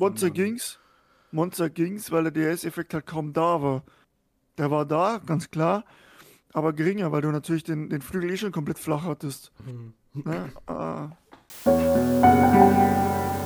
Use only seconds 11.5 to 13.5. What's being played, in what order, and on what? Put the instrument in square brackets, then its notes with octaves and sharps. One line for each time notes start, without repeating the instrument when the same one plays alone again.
[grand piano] E2 [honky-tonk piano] C#5
[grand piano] B2
[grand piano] F#1 [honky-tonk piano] F#5
[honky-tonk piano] G5
[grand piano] G3
[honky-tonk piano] G5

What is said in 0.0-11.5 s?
Monster ging's. Monster ging's, weil der DS-Effekt halt kaum da war. Der war da, ganz klar, aber geringer, weil du natürlich den, den Flügel eh schon komplett flach hattest. Mhm. Ne? äh, ja.